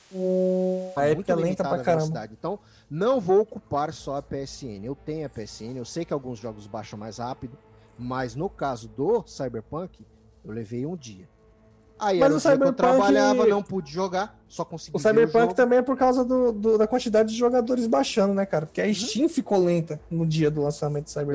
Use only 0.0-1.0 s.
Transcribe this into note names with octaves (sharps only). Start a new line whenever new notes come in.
F#3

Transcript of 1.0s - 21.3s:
a Epic é lenta pra caramba. Então, não vou ocupar só a PSN. Eu tenho a PSN, eu sei que alguns jogos baixam mais rápido, mas no caso do Cyberpunk, eu levei um dia. Aí mas o Cyberpunk... eu trabalhava, não pude jogar, só consegui O Cyberpunk o também é por causa do, do, da quantidade de jogadores baixando, né, cara? Porque a uhum. Steam uhum. ficou lenta no dia do lançamento do Cyberpunk.